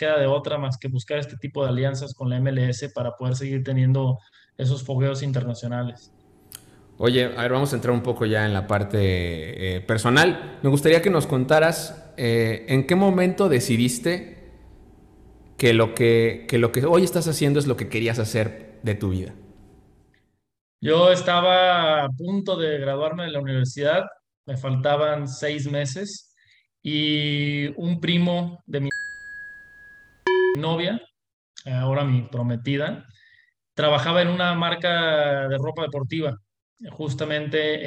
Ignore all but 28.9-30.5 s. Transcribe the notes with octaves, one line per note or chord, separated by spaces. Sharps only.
G#6
F#4